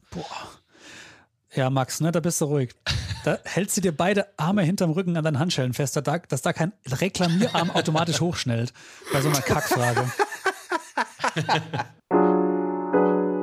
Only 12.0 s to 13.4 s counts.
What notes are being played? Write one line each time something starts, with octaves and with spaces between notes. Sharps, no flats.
F#3 D4 F4 G#4
F#3 D4 G#4 B4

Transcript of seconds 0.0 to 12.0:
Boah. Ja, Max, ne, da bist du ruhig. Da hältst du dir beide Arme hinterm Rücken an deinen Handschellen fest, dass da, dass da kein Reklamierarm automatisch hochschnellt bei so einer Kackfrage.